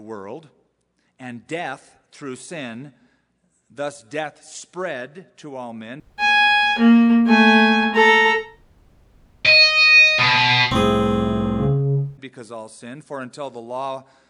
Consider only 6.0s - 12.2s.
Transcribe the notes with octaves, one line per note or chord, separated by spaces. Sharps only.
G#5
A#3
A3 G#5
A4 A#5
D#5
B2
C2 A2 C4 G#4
C#3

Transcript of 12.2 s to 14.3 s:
because all sin. For until the law,